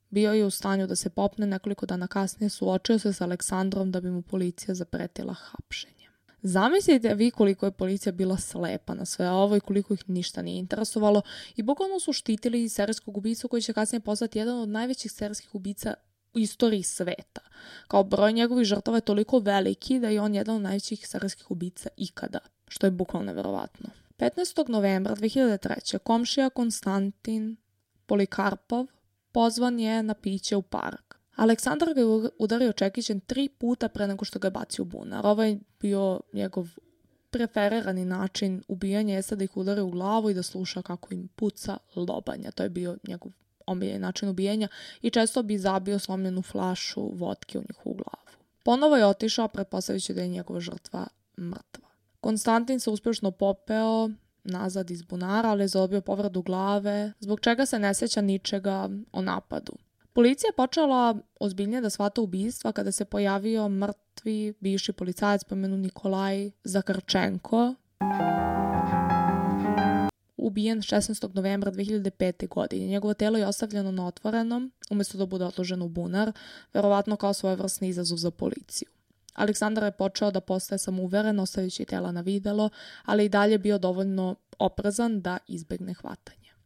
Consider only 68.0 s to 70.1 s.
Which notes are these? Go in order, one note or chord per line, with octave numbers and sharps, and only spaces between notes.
G3 G#5
G5
E3 F5
G5
E2
G3
F2 G#5
F2 G#5
F2 G#5
G3 G#5
G2
G#3
G5
G2 G#5